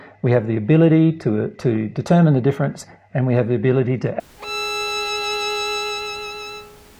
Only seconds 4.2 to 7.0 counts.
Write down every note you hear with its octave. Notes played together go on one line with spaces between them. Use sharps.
G#4 E6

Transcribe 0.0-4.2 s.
We have the ability to, to determine the difference and we have the ability to